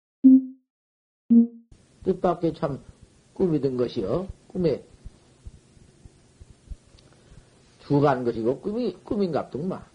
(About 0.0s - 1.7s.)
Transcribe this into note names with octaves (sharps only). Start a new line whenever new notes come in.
C4
A#3